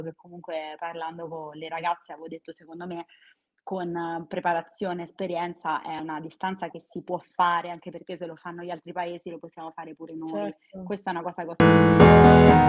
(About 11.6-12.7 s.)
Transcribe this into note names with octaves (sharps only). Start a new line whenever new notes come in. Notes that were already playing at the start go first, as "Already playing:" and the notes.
Already playing: G#2 E3 A3
E2 B2 G#3
B3
D#3 B3